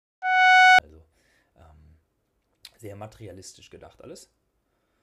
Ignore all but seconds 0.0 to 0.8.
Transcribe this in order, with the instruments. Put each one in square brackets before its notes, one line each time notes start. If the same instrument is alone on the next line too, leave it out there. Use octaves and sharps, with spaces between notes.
[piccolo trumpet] F#5